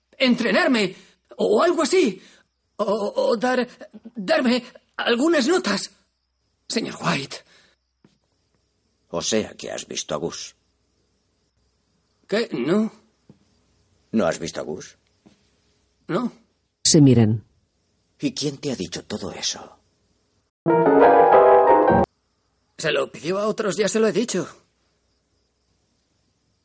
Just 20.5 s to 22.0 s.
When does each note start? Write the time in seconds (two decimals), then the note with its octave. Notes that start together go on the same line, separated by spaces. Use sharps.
20.66 E3 E4 A#4
20.86 C#4 F#4 G#4 A4 D#5 F#5
21.00 A#4 B4 D5 F5 G5 G#5
21.32 G4 B4 C5 D#5 E5 G#5
21.67 D#4 F#4 G#4 C5 A#5
21.88 E2 A#2 F#3 E4 C#5 G5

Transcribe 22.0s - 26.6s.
Se lo pidió a otros, ya se lo he dicho.